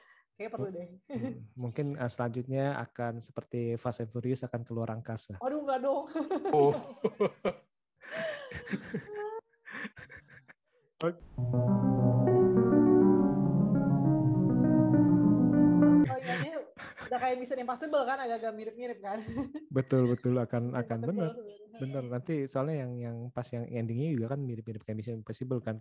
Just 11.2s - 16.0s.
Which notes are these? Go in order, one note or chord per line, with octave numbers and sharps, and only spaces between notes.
B2
B2
G3
C4
B2
B2
F#4
G3
A#3
D4
F#4
G3
C#4
C#3
F3
G#3
C#4
C#3
D#4
B2
F#3
B3
D#4
B2
D4
F3
G#3
B3
D4
F3
D4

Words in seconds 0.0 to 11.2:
Kayak perlu deh. hmm, mungkin uh, selanjutnya akan seperti Fast and Furious akan keluar angkasa. Aduh enggak dong. Oh. Oke.